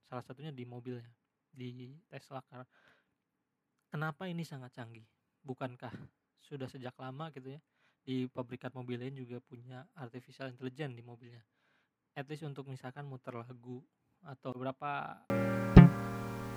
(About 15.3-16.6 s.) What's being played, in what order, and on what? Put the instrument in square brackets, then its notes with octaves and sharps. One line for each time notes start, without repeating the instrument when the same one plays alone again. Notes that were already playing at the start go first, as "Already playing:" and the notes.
Already playing: [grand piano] A#2 G3 A#3 C#4 G4
[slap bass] C#3 F3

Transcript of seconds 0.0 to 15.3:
salah satunya di mobilnya di Tesla car. Kenapa ini sangat canggih? Bukankah sudah sejak lama gitu ya di pabrikan mobil lain juga punya artificial intelligence di mobilnya at least untuk misalkan muter lagu atau berapa